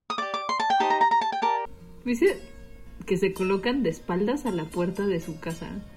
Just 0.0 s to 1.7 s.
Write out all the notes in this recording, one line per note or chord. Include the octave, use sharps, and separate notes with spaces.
D#6
G4 D5 D6
D6
C6
A5
G5
D#4 G4 C5 D#5 A5
A#5
A#5
A#5
A5
G5
G4 A#4 D5 A5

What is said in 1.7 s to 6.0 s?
Dice, que se colocan de espaldas a la puerta de su casa.